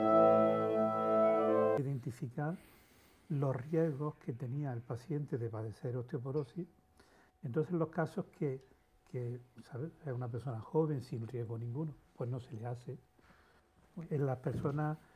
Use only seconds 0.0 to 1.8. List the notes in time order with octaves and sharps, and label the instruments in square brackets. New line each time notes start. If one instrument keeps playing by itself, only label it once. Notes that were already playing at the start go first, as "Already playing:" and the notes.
Already playing: [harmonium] A2 E5
E3
A3
A2
A2 E5
E3
A3
F#5
A2 E5
D5
A2 C5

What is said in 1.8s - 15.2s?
identificar los riesgos que tenía el paciente de padecer osteoporosis. Entonces, los casos que que es una persona joven sin riesgo ninguno, pues no se le hace. En las personas